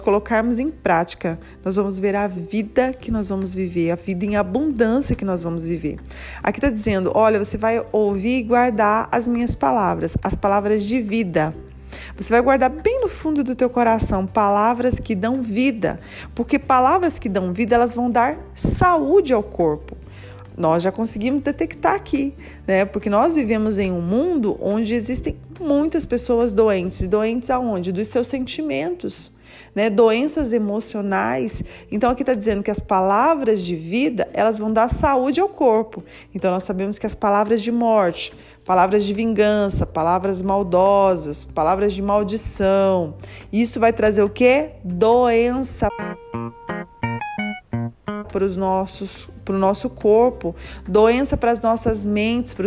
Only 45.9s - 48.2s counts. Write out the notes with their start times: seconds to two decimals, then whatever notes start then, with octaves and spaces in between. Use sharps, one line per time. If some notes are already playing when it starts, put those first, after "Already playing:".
Already playing: A#4
45.99 F3 G#3
46.34 A#2
46.69 F3 G#3
47.03 A#2 A#4
47.21 G#5
47.38 G#3 F#5
47.73 A#2
48.08 G#3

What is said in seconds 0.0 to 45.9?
colocarmos em prática, nós vamos ver a vida que nós vamos viver, a vida em abundância que nós vamos viver. Aqui está dizendo: olha, você vai ouvir e guardar as minhas palavras, as palavras de vida. Você vai guardar bem no fundo do teu coração palavras que dão vida, porque palavras que dão vida, elas vão dar saúde ao corpo. Nós já conseguimos detectar aqui, né? Porque nós vivemos em um mundo onde existem muitas pessoas doentes, doentes aonde? Dos seus sentimentos. Né, doenças emocionais. Então aqui está dizendo que as palavras de vida elas vão dar saúde ao corpo. Então nós sabemos que as palavras de morte, palavras de vingança, palavras maldosas, palavras de maldição. Isso vai trazer o que? Doença